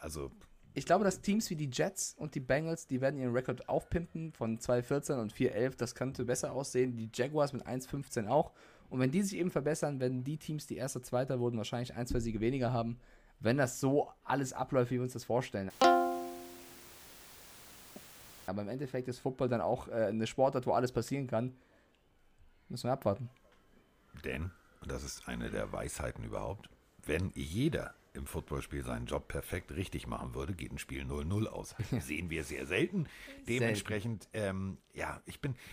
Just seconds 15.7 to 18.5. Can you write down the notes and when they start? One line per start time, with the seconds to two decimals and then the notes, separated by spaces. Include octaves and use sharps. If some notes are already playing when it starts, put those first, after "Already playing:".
15.81 C4 F4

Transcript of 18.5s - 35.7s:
Aber im Endeffekt ist Football dann auch äh, eine Sportart, wo alles passieren kann. Müssen wir abwarten. Denn, und das ist eine der Weisheiten überhaupt, wenn jeder im Footballspiel seinen Job perfekt richtig machen würde, geht ein Spiel 0-0 aus. Sehen wir sehr selten. Dementsprechend, ähm, ja, ich bin,